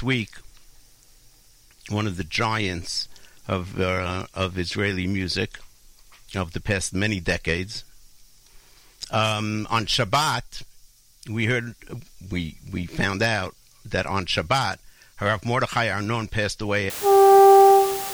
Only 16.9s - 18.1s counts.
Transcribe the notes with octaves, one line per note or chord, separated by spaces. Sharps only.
G4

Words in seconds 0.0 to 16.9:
week. One of the giants of uh, of Israeli music of the past many decades. Um, on Shabbat, we heard we we found out that on Shabbat, Harav Mordechai Arnon passed away